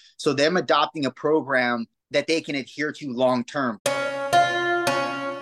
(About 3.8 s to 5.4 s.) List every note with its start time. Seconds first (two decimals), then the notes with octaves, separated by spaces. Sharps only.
3.86 C#4
4.33 F4
4.87 C#4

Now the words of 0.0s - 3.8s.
So them adopting a program that they can adhere to long term.